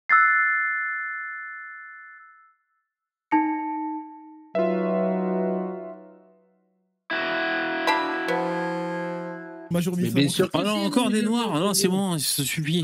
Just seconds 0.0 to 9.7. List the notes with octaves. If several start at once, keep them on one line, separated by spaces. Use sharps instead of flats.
E6 F#6 A6 C7
D#4 A5 A#6 C#7
F#3 D#4 F4 F#4 B4 E5
E4 F#4
D4 B5
F3 B3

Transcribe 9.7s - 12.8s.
majoritairement Mais bien sûr Ah non, encore des noirs. Ah non, c'est bon, ça suffit.